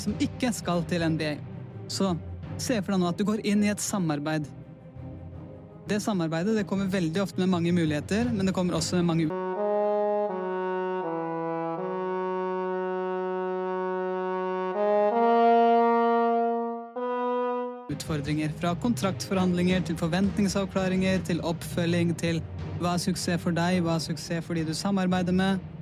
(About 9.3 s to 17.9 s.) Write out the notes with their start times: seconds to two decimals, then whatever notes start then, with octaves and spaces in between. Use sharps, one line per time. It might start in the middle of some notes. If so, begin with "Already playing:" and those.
Already playing: F#3
9.56 G#3
10.29 F#3
11.03 E3
11.78 F#3
14.75 G#3
15.12 A#3
16.96 B3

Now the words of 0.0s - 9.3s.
som ikke skal til NBA. Så se for deg nå at du går inn i et samarbeid det samarbeidet det kommer veldig ofte med mange muligheter, men det kommer også med mange